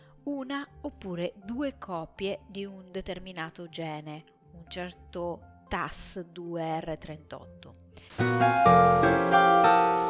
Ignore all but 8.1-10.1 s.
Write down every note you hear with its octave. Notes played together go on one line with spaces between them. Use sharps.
A#2 B3 F#4
C4 F5 G#5
F1 A#4 D6
C#4 E4 G4 C5
G4 F5 G5 D6
G4 A#4 F#5 A5 D#6 E6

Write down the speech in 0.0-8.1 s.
una oppure due copie di un determinato gene, un certo TAS2R38.